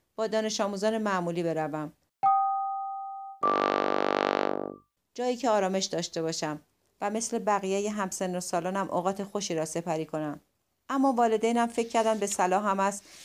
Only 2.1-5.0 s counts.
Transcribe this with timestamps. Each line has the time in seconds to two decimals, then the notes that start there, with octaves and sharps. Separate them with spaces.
2.23 G5 D#6
3.43 G1 D6